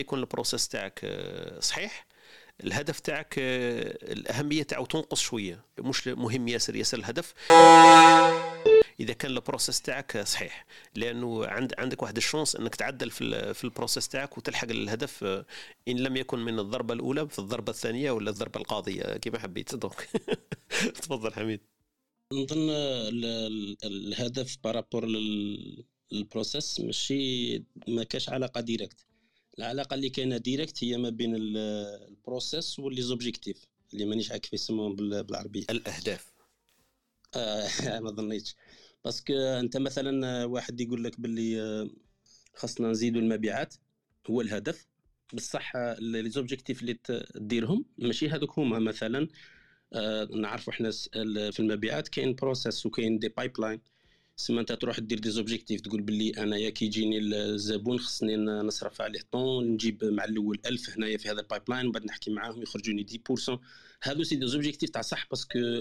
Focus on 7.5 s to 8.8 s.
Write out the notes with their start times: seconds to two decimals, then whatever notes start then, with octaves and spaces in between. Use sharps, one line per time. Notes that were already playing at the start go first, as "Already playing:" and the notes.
Already playing: E3 B4
7.59 C5
7.84 C5
8.66 A4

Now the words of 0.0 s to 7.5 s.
يكون ال process تاعك صحيح الهدف تاعك الأهمية تاعو تنقص شوية. مش مهم ياسر ياسر الهدف